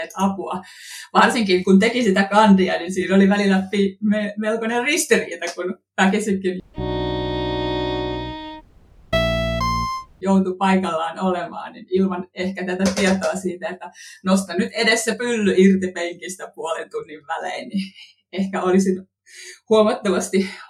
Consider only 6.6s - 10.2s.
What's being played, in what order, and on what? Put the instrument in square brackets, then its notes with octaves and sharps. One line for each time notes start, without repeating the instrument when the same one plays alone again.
[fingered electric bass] B1 [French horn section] C4 D4 F#4 [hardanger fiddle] D#4
[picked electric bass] A#1 [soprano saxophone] E5
[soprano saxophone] C6